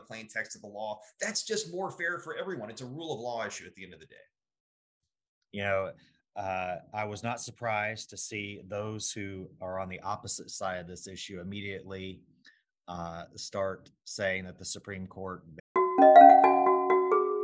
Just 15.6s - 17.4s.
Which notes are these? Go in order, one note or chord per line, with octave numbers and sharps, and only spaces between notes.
F#4
C#4 D#5
F5
C#4
F#5
F#4 G#5
F#4
F#4
G#4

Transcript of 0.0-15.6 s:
plain text of the law, that's just more fair for everyone. It's a rule of law issue at the end of the day. You know, uh, I was not surprised to see those who are on the opposite side of this issue immediately uh, start saying that the Supreme Court